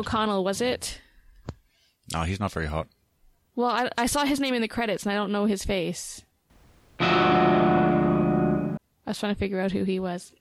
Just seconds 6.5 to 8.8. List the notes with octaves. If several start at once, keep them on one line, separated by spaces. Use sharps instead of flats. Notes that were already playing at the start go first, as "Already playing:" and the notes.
D2 F3 G#3 F#4 E5